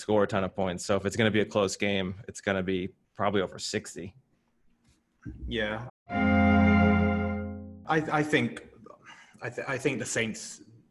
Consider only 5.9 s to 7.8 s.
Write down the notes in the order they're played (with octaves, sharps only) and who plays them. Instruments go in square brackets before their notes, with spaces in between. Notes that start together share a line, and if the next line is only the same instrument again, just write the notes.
[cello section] F2 G#2 G#3 C4 F5